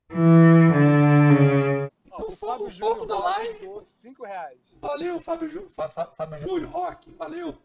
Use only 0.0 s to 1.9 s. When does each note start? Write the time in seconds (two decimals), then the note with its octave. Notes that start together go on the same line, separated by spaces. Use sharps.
0.14 E3
0.72 D3
1.30 C#3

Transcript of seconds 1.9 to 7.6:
Então, Ó, o foco- o foco da live- doou 5 reais. Valeu, Fábio, Fa- Fábio Júlio, Rock, valeu.